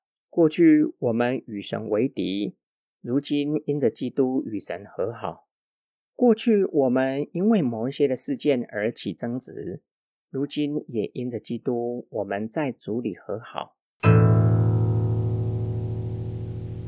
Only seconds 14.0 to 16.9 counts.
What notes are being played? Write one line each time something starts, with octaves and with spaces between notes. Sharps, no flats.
E1 A2 E6 D#7 E7